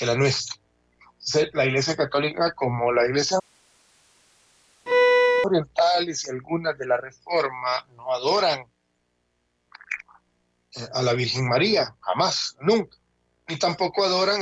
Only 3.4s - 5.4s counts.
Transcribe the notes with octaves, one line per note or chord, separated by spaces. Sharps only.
B4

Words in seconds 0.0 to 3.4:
la nuestra. La Iglesia Católica, como la Iglesia